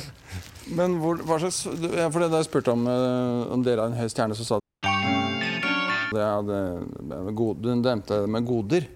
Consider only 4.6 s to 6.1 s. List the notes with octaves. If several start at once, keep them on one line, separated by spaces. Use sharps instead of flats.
G2 G4 G5 C#6 C#7 F7
C3 A3 C#4 F5
F3 A6 D#7
F#3 C#4 D4 C#5 F6 D7
A2 C#6 F6 A6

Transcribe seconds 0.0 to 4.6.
Men hvor, hva slags ja, for Da jeg spurte om, eh, om dere har en høy stjerne, så sa